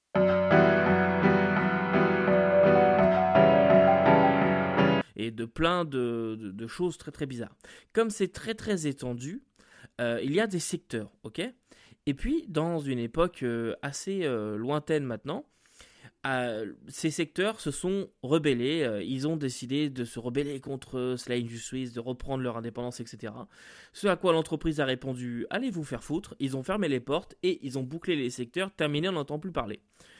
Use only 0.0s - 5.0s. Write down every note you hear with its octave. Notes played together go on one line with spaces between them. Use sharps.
F#2 D5
E3 G3 B3 F#4 E5
F#2
E3 G3 B3 F#4
F#2
E3 G3 B3 F#4
F#2 D5
D5
E3 G3 B3 F#4
F#5
F#2 E5
F#5
C#3 E3 G3 C#4 E5
D5
F#2 E5
G5
C#3 E3 G3 C#4 A5
G5
F#2
C#3 E3 G3 C#4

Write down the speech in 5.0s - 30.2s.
de plein de, choses très très bizarres. Comme c'est très très étendu, il y a des secteurs, ok? Et puis dans une époque assez lointaine maintenant, ces secteurs se sont rebellés, euh, ils ont décidé de se rebeller contre Slay Industries, de reprendre leur indépendance, etc. Ce à quoi l'entreprise a répondu Allez vous faire foutre, ils ont fermé les portes et ils ont bouclé les secteurs, terminé, on n'entend plus parler.